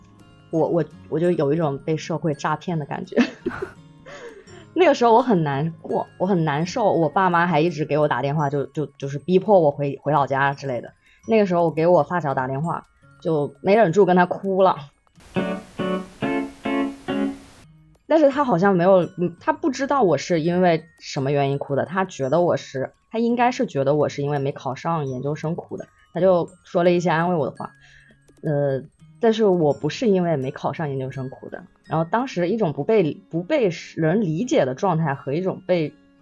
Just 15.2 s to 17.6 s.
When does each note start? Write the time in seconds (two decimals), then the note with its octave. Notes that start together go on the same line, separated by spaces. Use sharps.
15.36 F#3 A3 D4 F#4
15.79 F#3 A3 D4 F#4
16.22 A3 C#4 F4 A4
16.65 A3 C#4 F4 A4
17.08 G#3 C#4 F#4